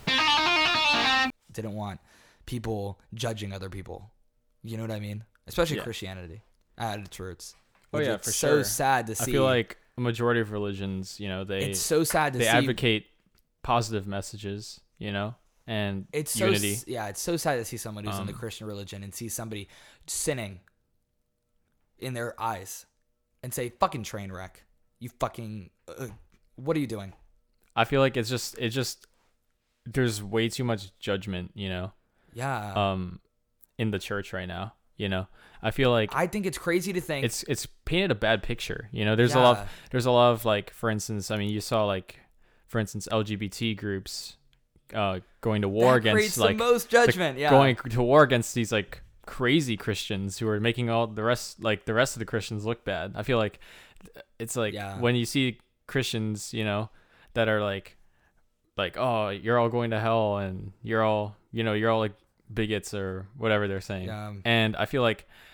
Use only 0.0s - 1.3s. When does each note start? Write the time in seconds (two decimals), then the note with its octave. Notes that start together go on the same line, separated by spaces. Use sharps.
0.08 C4
0.18 D#4
0.28 D4
0.37 D#4
0.46 F4
0.56 D#4
0.65 F4
0.75 D#4
0.84 D4
0.94 A#3
1.04 C4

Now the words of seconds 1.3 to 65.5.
Didn't want people judging other people. You know what I mean? Especially Yeah. Christianity at its roots. Oh, yeah, it's for so sure. sad to see. I feel like a majority of religions, you know, they it's so sad to they see. advocate positive messages, you know, and it's so unity. s- yeah, it's so sad to see someone who's in the Um, Christian religion and see somebody sinning in their eyes and say "fucking train wreck." You fucking uh, what are you doing? I feel like it's just it just there's way too much judgment, you know, Yeah, um, in the church right now. You know, I feel like I think it's crazy to think it's it's painted a bad picture. You know, there's a lot of, there's a lot of like, for instance, I mean, you saw like, for instance, LGBT groups uh, going to war that against like the most judgment. yeah, going to war against these like crazy Christians who are making all the rest like the rest of the Christians look bad. I feel like it's like Yeah. when you see Christians, you know, that are like like oh, you're all going to hell and you're all, you know, you're all like bigots or whatever they're saying. Yeah. And I feel like